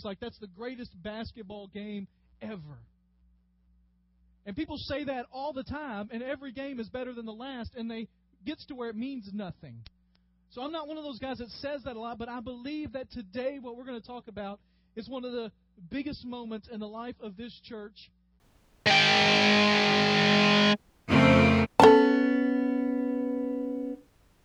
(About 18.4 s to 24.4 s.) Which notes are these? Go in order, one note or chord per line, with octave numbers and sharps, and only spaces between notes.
G#3 G5
F2 C#3 A3 C4 A#4
B3 C#4 A4 A5